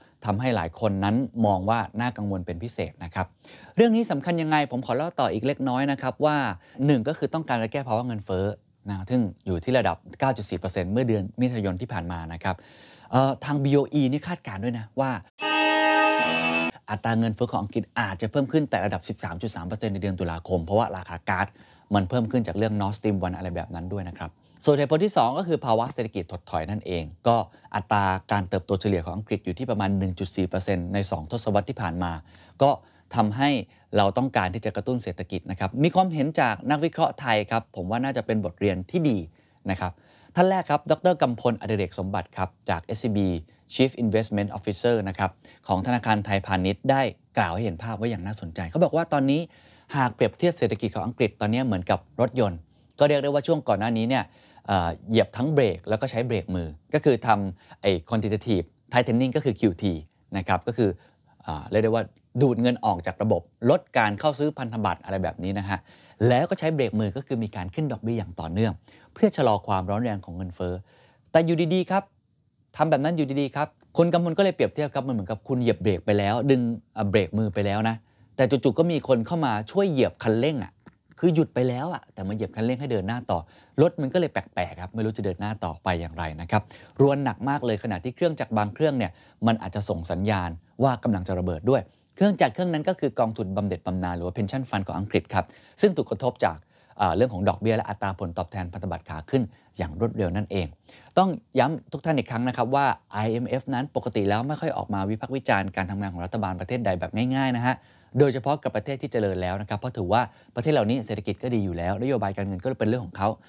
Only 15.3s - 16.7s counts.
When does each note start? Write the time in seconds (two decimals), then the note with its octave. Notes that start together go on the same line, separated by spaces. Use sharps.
15.42 D#4 G#4 A5 E7
16.19 B3 E4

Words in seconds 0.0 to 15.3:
ทำให้หลายคนนั้นมองว่าน่ากังวลเป็นพิเศษนะครับเรื่องนี้สำคัญยังไงผมขอเล่าต่ออีกเล็กน้อยนะครับว่า 1 ก็คือต้องการจะแก้ภาวะเงินเฟ้อ นะซึ่งอยู่ที่ระดับ 9.4%เมื่อเดือนมิถุนายนที่ผ่านมานะครับ ทาง BOE นี่คาดการณ์ด้วยนะ ว่า